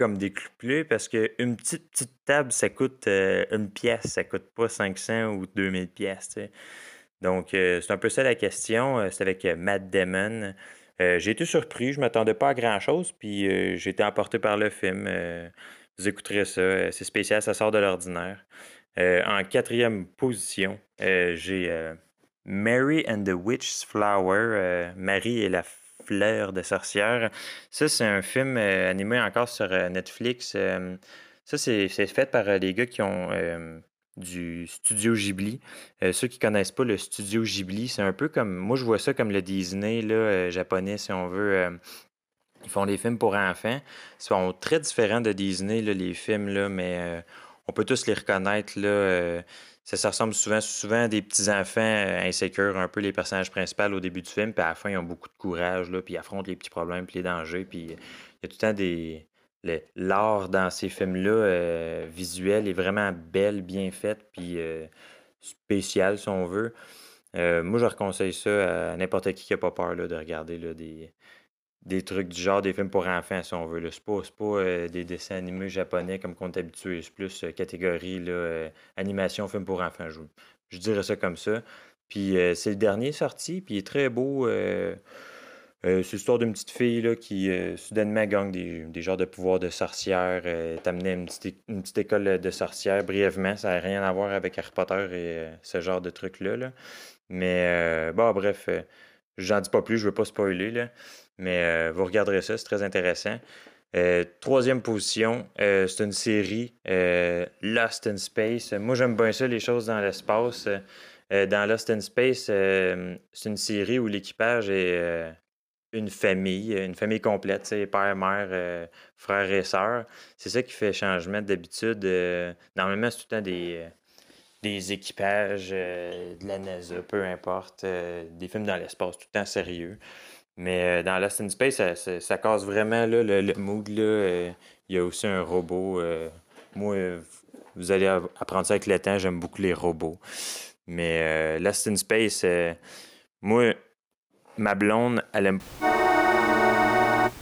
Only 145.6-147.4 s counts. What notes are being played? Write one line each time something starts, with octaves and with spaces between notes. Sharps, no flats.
A#2 A3 D#4 F#4 F#5